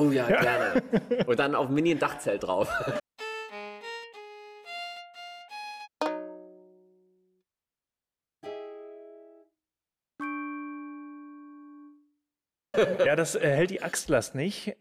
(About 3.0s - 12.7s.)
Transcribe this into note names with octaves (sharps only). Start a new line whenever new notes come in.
A4
G#3
A#4
G#4
F5
F5
G#5
F#3 D#4
E4 G4 G#4 D#5 E5
D4 C#6 G6 D7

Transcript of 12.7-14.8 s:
Ja, das äh, hält die Achslast nicht.